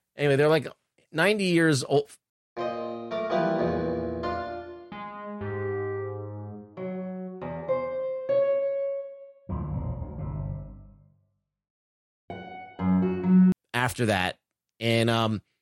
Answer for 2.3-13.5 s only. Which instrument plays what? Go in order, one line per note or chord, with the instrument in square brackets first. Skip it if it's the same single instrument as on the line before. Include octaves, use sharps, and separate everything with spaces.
[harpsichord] A#2 C5 D#5
A3 A#4 D6
E3 F3 G3 A#3 B4
A#1 E2 A#2
D4 F4 F5 C6
[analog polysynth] G#3
[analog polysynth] G#2 [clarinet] G4
[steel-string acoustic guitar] F#3
E2
C5
C#5
[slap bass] D2 A#2 D3 E3
E1 A#1 G#2
D2
G1 C3
[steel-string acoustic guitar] F#5
F#2
F#4
F#3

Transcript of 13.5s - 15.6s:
after that, and um,